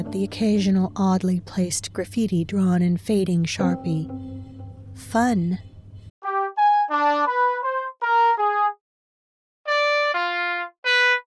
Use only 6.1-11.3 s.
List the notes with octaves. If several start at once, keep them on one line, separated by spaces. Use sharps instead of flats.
G4
G#5
D4
B4
C5
A#4
G#4
D5
F4
B4